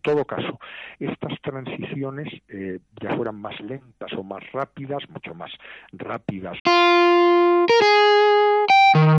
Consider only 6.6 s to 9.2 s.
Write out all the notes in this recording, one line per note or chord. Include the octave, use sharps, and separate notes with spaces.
F4
A#4
G#4
G5
D#3